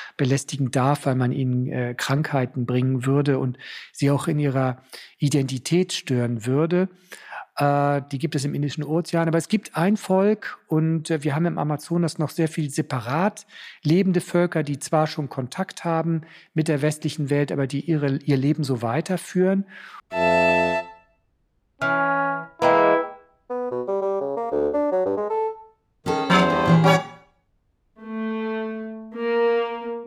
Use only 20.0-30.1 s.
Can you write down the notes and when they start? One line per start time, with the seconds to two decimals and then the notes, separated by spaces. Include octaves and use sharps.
20.14 F2 E5 A5
21.82 E3 C#4 F6
22.62 E3 G#3 A#3 E4 B4 G5
23.50 B3
23.71 B2
23.88 G3
24.02 G3
24.21 C#3
24.37 A#3
24.51 D2
24.74 D4
24.92 F#3
25.06 G2
25.17 G#3
25.30 A4
26.06 D#3 C#4 G#4 A4
26.30 E2 F3 C5
26.50 G2 C4
26.66 A#2 E3 G#4
26.84 G3 C#4 F#4 G4 C#5
28.00 A3
29.15 A#3